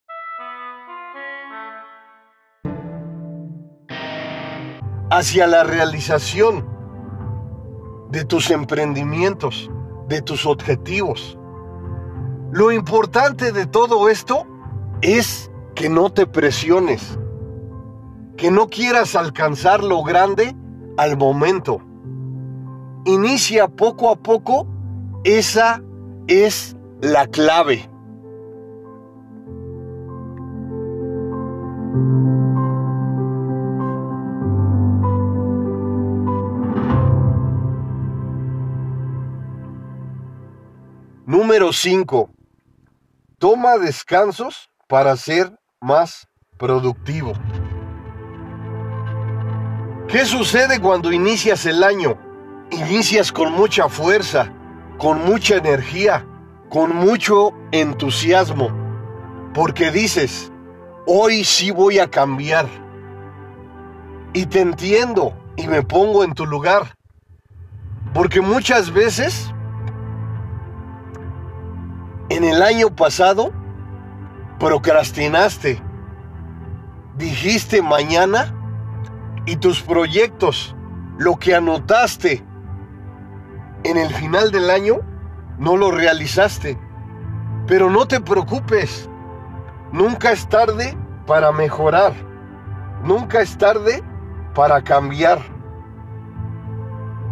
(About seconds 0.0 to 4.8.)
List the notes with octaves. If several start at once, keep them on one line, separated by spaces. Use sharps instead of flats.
E5
B3
F4
C#4
A3
D3 E3 G3 D4
C3 D#3 D#4